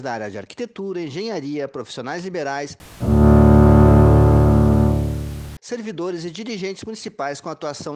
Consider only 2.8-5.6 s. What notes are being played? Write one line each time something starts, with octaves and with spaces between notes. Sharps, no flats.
D2 A2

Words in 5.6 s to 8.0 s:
servidores e dirigentes municipais com atuação